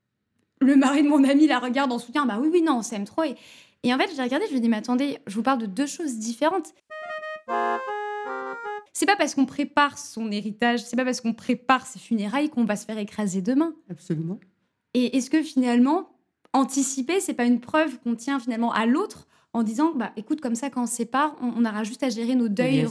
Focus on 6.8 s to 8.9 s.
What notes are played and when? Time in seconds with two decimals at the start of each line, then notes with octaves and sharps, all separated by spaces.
6.90 D#5
7.03 F5
7.09 D#5
7.22 D#5
7.48 A#3 F4 G#4 C5
7.87 G#4
8.25 C4 G4 A#4
8.45 A#4
8.64 G#4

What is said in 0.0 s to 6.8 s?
Le mari de mon ami la regarde en soutien. Bah oui, oui, non, on s'aime trop. Et, et en fait, j'ai regardé, je lui ai dit, mais attendez, je vous parle de deux choses différentes.